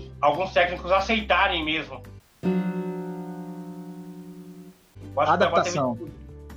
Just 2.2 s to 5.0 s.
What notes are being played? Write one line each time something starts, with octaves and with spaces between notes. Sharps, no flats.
F3 F#3 D4 F#4